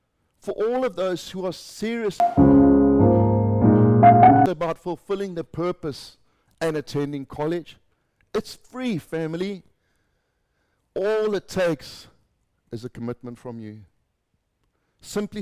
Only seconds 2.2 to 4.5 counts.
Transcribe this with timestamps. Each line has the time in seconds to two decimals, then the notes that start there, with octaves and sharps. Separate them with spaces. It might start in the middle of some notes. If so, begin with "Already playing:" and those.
Already playing: F5
2.37 C#2 C#3 F3 G#3 C#4
2.99 G#2 F3 A#3 F4
3.61 A#2 G#3 D#4
4.03 F5
4.23 F#5
4.28 C#3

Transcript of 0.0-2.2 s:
for all of those who are serious